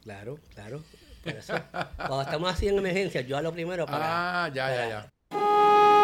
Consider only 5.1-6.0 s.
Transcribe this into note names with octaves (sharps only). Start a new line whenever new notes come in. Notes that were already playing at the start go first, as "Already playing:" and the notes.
G#4